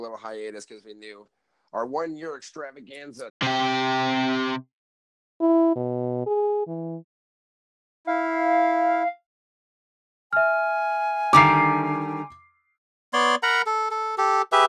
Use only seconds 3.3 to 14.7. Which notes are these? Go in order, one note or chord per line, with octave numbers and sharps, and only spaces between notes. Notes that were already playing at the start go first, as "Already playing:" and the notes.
C3 G4
E4
B2
G#4
E3
E4 F5
E5 G#5 F6
D3 D#3 G3 D6 C7
B3 C#5 D5 C6
A#4 F#5 A#5 B5
A4
A4
G4 A4
G4 G#4 B4 E5